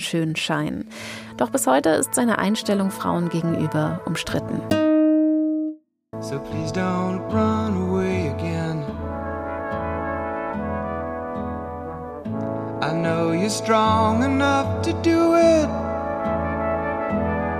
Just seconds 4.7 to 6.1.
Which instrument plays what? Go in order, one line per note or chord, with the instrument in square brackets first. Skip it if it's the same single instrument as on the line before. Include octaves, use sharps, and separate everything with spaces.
[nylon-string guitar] D#4